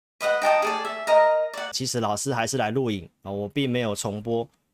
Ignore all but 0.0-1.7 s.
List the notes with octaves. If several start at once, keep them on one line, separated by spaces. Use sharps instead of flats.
B4 D#5 F5 F#5
D#4 G5 A5 D#6
G#4 A4 D5
E5
A#4 D#5 A#5
D5 F#5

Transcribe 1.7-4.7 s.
其实老师还是来录影啊，我并没有重播，